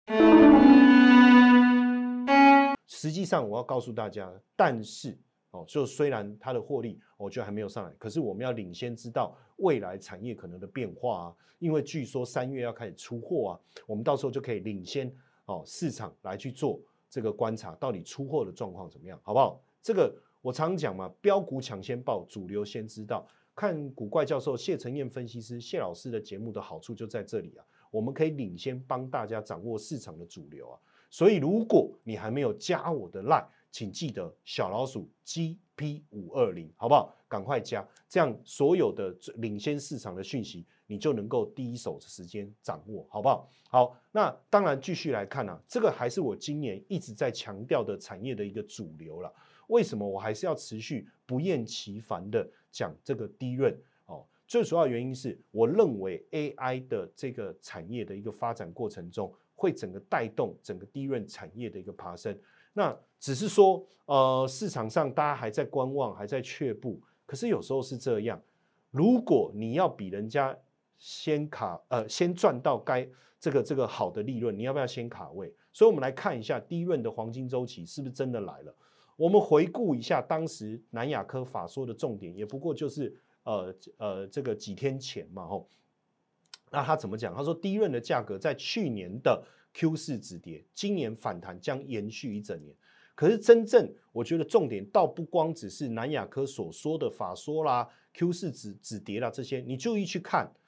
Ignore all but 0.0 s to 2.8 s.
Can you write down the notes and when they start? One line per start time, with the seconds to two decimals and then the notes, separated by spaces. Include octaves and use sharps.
0.10 A3
0.20 E4
0.32 D#4
0.42 D4
0.53 B3 C#4
2.28 C#4